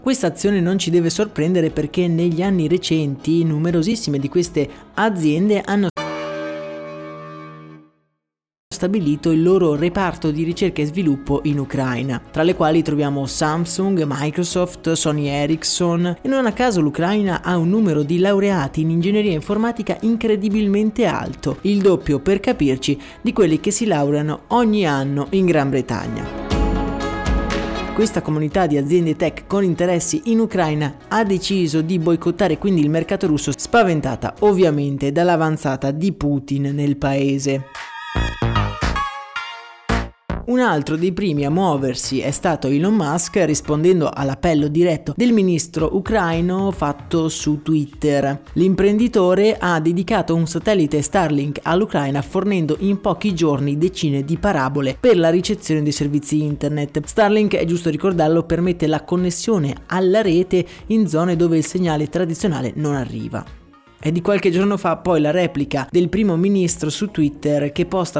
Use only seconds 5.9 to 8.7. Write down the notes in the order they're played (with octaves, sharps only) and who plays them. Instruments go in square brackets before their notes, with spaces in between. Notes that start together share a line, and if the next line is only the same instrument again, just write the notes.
[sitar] D#2 D5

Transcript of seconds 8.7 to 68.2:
stabilito il loro reparto di ricerca e sviluppo in Ucraina, tra le quali troviamo Samsung, Microsoft, Sony Ericsson e non a caso l'Ucraina ha un numero di laureati in ingegneria informatica incredibilmente alto, il doppio per capirci di quelli che si laureano ogni anno in Gran Bretagna questa comunità di aziende tech con interessi in Ucraina ha deciso di boicottare quindi il mercato russo, spaventata ovviamente dall'avanzata di Putin nel paese. Un altro dei primi a muoversi è stato Elon Musk rispondendo all'appello diretto del ministro ucraino fatto su Twitter. L'imprenditore ha dedicato un satellite Starlink all'Ucraina fornendo in pochi giorni decine di parabole per la ricezione dei servizi internet. Starlink, è giusto ricordarlo, permette la connessione alla rete in zone dove il segnale tradizionale non arriva. È di qualche giorno fa poi la replica del primo ministro su Twitter che posta